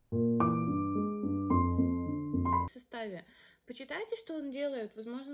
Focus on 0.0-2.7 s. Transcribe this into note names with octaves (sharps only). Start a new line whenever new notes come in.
A#2
E3 D6
G2
G#3
G2
F2 C6
F2
D3
F2
C6
B5